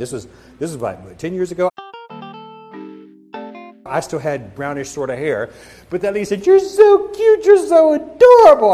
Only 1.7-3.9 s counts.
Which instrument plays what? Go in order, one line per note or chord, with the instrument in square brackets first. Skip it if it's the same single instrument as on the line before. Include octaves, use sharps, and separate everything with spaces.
[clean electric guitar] G4
A#4
[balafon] D#3 G3 A#3 [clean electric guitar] A4
[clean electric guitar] G4
A4
[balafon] G3 C4 D#4 G4
[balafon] A3 C4 G4 D5 [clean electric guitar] A4
[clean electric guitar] F4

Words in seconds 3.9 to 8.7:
I still had brownish sort of hair. But that lady said, You're so cute, you're so adorable.